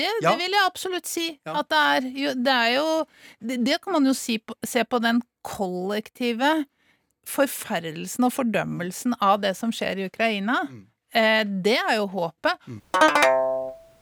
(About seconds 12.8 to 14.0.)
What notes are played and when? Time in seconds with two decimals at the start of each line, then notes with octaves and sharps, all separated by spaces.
12.94 F#3
13.01 D#4
13.08 D3
13.15 D4
13.22 C3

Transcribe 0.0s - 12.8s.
det, det vil jeg absolutt si. At det er jo Det, er jo, det, det kan man jo si på, se på den kollektive forferdelsen og fordømmelsen av det som skjer i Ukraina. Eh, det er jo håpet.